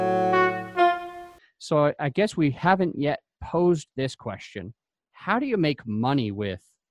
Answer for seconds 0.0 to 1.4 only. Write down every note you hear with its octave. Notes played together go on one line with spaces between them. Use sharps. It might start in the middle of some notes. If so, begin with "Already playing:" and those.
Already playing: A2 F#3
F#4
F4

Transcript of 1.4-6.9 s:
So I guess we haven't yet posed this question How do you make money with